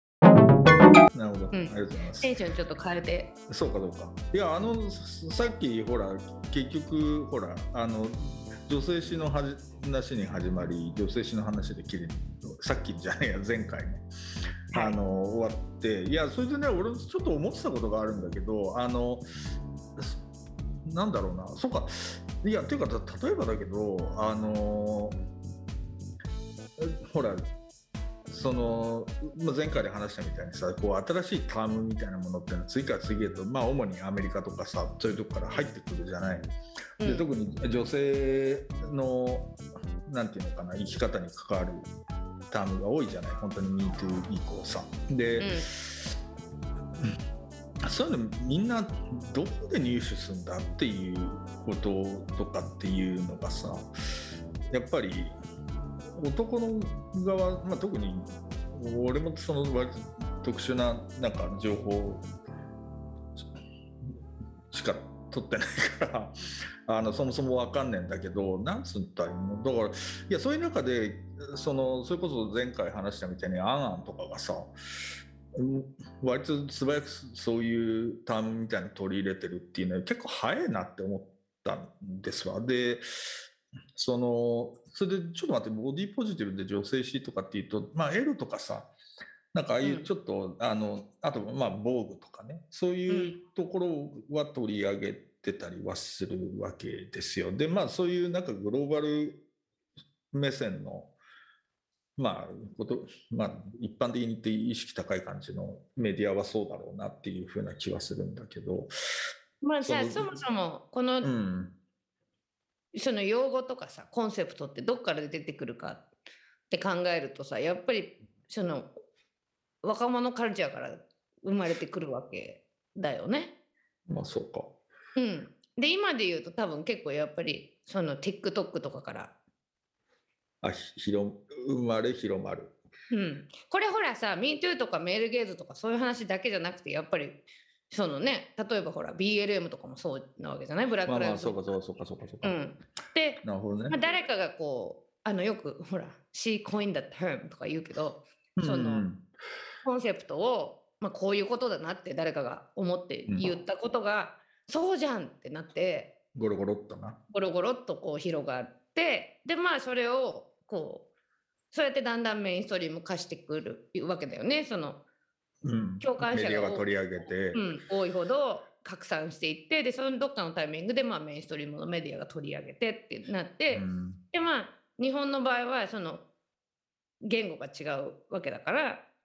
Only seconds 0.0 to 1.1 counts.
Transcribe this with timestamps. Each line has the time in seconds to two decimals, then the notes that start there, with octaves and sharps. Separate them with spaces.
0.22 D#3 F3 F#3 G#3 C4
0.35 A2 C3 A3
0.49 G1 C#3
0.65 E2 D#3 B4 C#6 A6 C7
0.80 F3 G3 G#3 D4 D#4 F#4
0.94 E5 F5 G5 G#5 D#6 D7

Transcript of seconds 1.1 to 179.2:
なるほど。んありがとうございますテ。ンションちょっと変えてそうかどうか。いや、あの、さっきほら、結局、ほら、あの、女性誌の話に始まり、女性誌の話できれいに、さっきじゃないや、前回ね。はいあの終わっていやそれでね俺ちょっと思ってたことがあるんだけどあのなんだろうなそうかいやっていうかた例えばだけどあのほらそのまあ前回で話したみたいにさこう新しいタームみたいなものっていうのは次から次へと、まあ、主にアメリカとかさそういうとこから入ってくるじゃない。でうん特に女性のなんていうのかな生き方に関わる タームが多いじゃない本当に MeToo 以降さ。で、うんそういうのみんなどこで入手するんだっていうこととかっていうのがさやっぱり男の側、まあ、特に俺もその割と特殊ななんか情報しか取ってないからあのそもそも分かんねえんだけどなんつったらいいの？だからいやそういう中でそのそれこそ前回話したみたいに「あんあん」とかがさ割と素早くそういうタームみたいに取り入れてるっていうのは結構早いなって思ったんですわ。でそのそれでちょっと待ってボディポジティブで女性誌とかっていうとまあエロとかさなんかああいうちょっと、あのあとまあ防具とかねそういうところは取り上げてたりはするわけですよ。でまあそういうなんかグローバル目線のまあことまあ一般的に言って意識高い感じのメディアはそうだろうなっていうふうな気はするんだけど。まあじゃあそもそもこの、うんその用語とかさコンセプトってどっから出てくるかって考えるとさやっぱりその若者カルチャーから生まれてくるわけだよね。まあそうか。うん、で今で言うと多分結構やっぱりその TikTok とかから あひ広生まれ広まる。うん、これほらさ MeToo とかメールゲーズとかそういう話だけじゃなくてやっぱり そのね例えばほら BLM とかもそうなわけじゃない？ブラッまあまあクライブズそうかそうかそうかそうかそうか。うん、で、なるほどね。まあ、誰かがこうあのよくほら「She coined the term」とか言うけど そのうんコンセプトを、まあ、こういうことだなって誰かが思って言ったことが、そうじゃんってなってゴロゴロっとな。ゴロゴロっとこう広がってでまあそれをこうそうやってだんだんメインストリーム化してくるわけだよねその、うん、共感者がメディアが取り上げて、うん、多いほど拡散していってでそのどっかのタイミングでまあメインストリームのメディアが取り上げてってなって、うん。でまあ日本の場合はその言語が違うわけだから